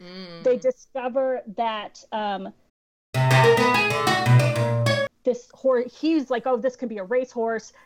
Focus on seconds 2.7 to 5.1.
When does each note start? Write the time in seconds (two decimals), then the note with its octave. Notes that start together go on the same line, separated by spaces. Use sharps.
3.14 C3
3.31 C3
3.44 A#4
3.57 B3
3.74 G#4
3.90 D3
4.07 F#4
4.26 B2
4.39 D4
4.56 A#2
4.86 C#5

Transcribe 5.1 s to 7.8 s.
this horse, he's like, oh, this could be a racehorse.